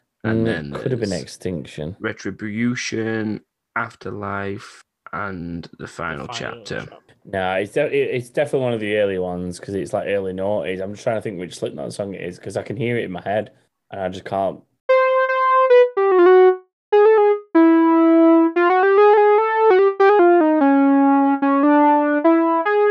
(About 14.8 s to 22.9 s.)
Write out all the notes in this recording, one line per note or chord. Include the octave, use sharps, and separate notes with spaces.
C5
C5
B4
G4
F#4
F4
F#4
G#4
A4
G#4
E4
F4
F#4
G4
G#4
A4
G#4
A4
F#4
G4
G4
G#4
F4
D#4
C#4
C#4
D4
E4
G#4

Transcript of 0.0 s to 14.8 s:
And Mm, then it could have been Extinction. Retribution, Afterlife, and the final, Final chapter. No, it's de- it's definitely one of the early ones because it's like early noughties. I'm just trying to think which Slipknot song it is because I can hear it in my head and I just can't